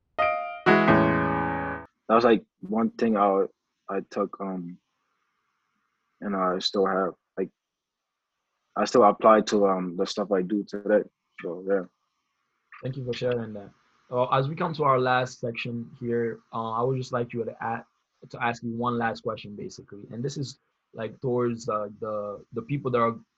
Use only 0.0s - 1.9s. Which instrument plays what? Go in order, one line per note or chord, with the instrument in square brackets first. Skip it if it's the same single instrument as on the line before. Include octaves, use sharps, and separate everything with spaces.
[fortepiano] D#5 [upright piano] F5 D7
[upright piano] E3 [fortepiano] G#3 E4 F#4
[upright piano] E2 G#3 C#4 [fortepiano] A2